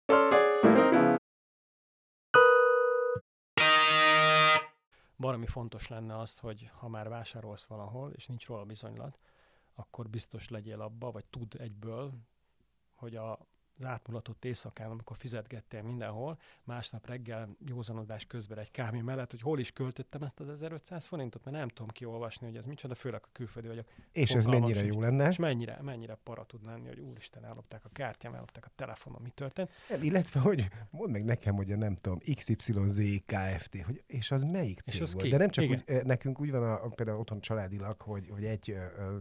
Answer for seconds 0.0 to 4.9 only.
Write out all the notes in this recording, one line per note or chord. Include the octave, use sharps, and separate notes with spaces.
C#4 A4 D5 C6 F6
G#4 C#5 D5 F#5
A2 G3 A#3 E4
C4 D#4 A#4 D#5
C#3 F3 B3 E4
A#4 B4 D#6 F#6
A#4 D#5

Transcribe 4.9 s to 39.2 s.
baromi fontos lenne az, hogy ha már vásárolsz valahol, és nincs róla bizonylat, akkor biztos legyél abba, vagy tud egyből, hogy a az átmulatott éjszakán, amikor fizetgettél mindenhol, másnap reggel józanodás közben egy kávé mellett, hogy hol is költöttem ezt az 1500 forintot, mert nem tudom kiolvasni, hogy ez micsoda, főleg a külföldi vagyok. És ez mennyire jó lenne. És mennyire, mennyire para tud lenni, hogy úristen, ellopták a kártyám, ellopták a telefonom, mi történt. Nem, illetve, hogy mondd meg nekem, hogy a nem tudom, XYZ Kft. Hogy, és az melyik És cég az volt? ki? De nem csak Igen. úgy, eh, nekünk úgy van a, a, például otthon családilag, hogy, hogy egy ö, ö,